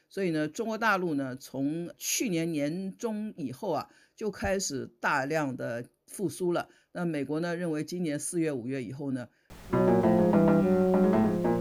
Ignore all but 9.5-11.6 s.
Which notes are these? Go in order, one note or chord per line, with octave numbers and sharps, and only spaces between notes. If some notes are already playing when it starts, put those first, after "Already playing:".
B2 F#3
A#2
A2 F3
G#2
G2 E3
G2
F#3
G2
G#2
A2
G#2 F3
A#2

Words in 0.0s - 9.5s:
所以呢，中国大陆呢从去年年中以后啊，就开始大量的复苏了。那美国呢认为，今年四月、五月以后呢。